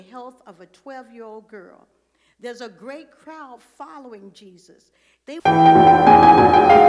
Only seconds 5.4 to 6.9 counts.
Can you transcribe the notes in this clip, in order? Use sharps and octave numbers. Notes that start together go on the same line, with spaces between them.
E3 G5
G5
F1
G5
E2 G#5
G#5
F1 G#5
G5
G#3 F5